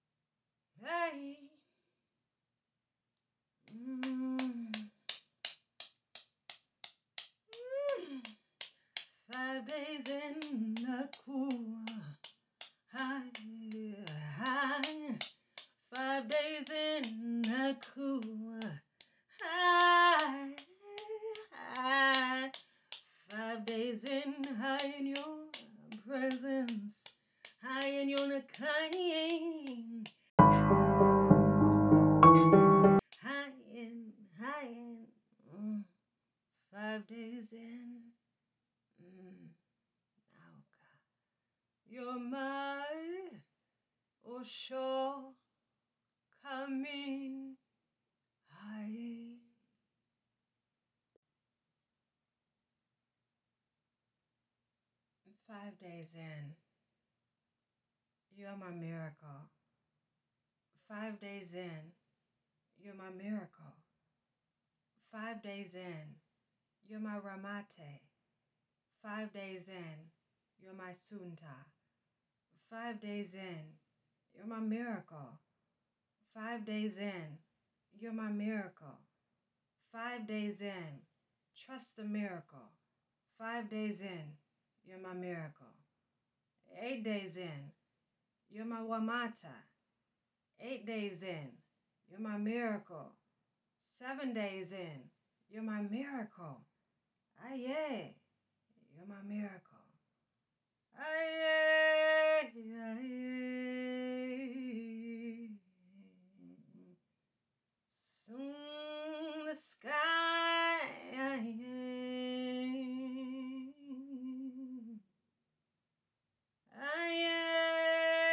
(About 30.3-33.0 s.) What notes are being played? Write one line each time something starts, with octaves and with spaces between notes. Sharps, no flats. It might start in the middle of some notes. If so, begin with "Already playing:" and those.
G#1 B5
G3
G3
G#1
G#2
D#3
E3 C#6
G3
G3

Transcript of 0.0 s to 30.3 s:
hey. Mm. Five days in the cool. High, high. Five days in the cool. High, high. Five days in high in your presence. High in your kind.